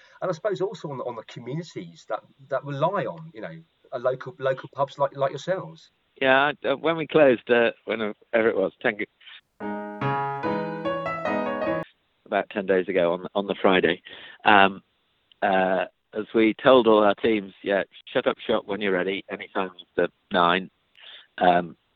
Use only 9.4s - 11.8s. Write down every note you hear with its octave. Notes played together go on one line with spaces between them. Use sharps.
G#3 D#4
C#3 C#5
E3 G#3 D#4 B4
E3 C#5
E5
G#3 B3 D#4 D#5
C#5
D#5
E3 C#5